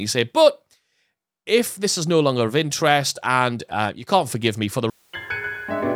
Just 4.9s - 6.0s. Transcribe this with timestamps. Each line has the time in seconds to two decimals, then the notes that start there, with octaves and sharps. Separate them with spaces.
5.14 G#6 A6 C7 F#7
5.30 F#6 G#6 C#7 D#7
5.44 F#6
5.68 G#3 D4 E5
5.82 B2 B3 D4 G4